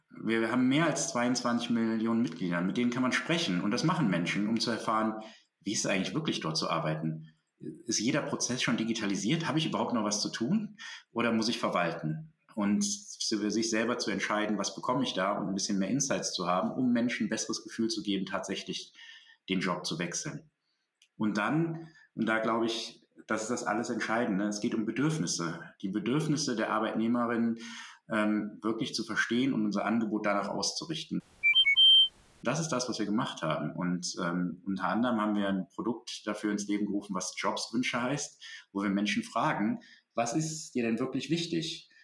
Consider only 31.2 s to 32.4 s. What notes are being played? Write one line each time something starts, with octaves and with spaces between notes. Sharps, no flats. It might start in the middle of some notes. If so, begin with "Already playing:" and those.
D7
G7
C#7
G7